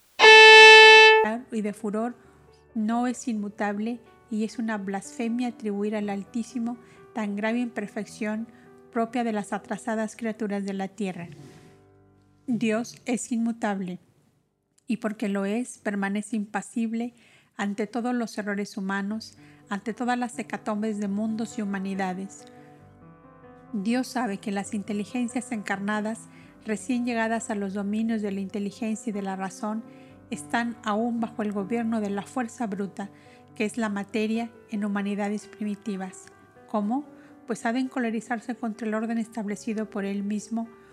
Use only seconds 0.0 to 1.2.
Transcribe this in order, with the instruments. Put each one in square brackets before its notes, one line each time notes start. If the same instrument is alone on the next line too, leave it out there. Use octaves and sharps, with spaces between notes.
[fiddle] A4